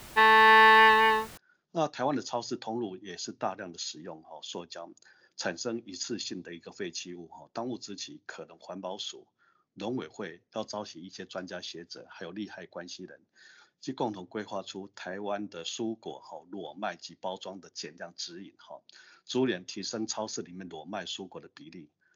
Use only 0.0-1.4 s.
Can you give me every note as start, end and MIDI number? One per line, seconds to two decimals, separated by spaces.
0.17 1.20 57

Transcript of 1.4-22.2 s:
那台湾的超市通路也是大量的使用哈塑胶，产生一次性的一个废弃物哈。当务之急，可能环保署、农委会要召集一些专家学者，还有利害关系人，去共同规划出台湾的蔬果哈裸卖及包装的减量指引哈，逐年提升超市里面裸卖蔬果的比例